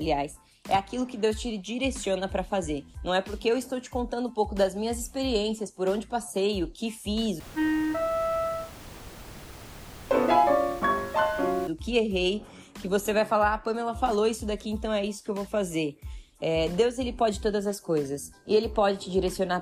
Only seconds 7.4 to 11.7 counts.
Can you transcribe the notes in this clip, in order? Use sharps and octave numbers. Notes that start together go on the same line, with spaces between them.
D#4
E5
B3 C#4 E4 A4 B4 C5
E4 F4 E5 F5 G#5 B5
C#4 F4 C#5 D5
G1 C#6 G#6
D#5 A5 C6 F#6
F#3 C#4 F4